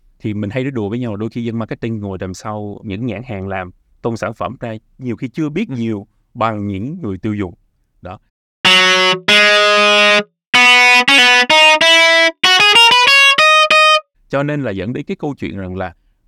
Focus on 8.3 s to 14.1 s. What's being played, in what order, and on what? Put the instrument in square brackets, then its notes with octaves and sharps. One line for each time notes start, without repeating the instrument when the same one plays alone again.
[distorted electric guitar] F#3
G#3
B3
C#4
B3
D#4
E4
F#4
G#4
A#4
B4
C#5
D#5
D#5